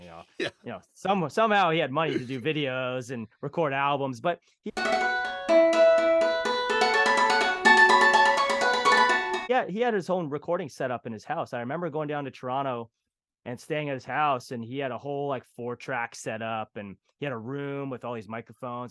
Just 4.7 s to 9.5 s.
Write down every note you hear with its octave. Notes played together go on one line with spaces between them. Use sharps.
F#4 F#5
E5
F#5
B4
C#5
E4
B4 E5
E4
B4
B4
A4
F#5
C#5 A5
B5
A4 B5
F#5
F#4 F#5
F#4 A5
A5
C#5 B5
A5
C#5 A5
B5
C#5 C#6
B5
B4 F#5
B5
B4 C#6
A5
B5
F#4 A5
F#4